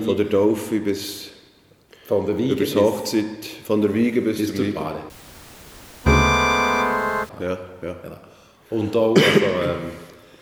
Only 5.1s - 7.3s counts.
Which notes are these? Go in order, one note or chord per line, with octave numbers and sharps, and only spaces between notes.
D2 C#3 G#3 A3 B3 C5 D6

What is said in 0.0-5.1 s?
Von der Taufe bis... Von der Wiege bis... Hochzeit, von der Wiege bis... Bis zur Paare.